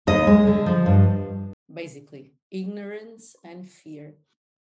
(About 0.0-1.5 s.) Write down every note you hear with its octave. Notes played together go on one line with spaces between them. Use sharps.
D#2 D#5
G#3
D3
F3
G2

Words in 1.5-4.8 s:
basically. Ignorance and fear.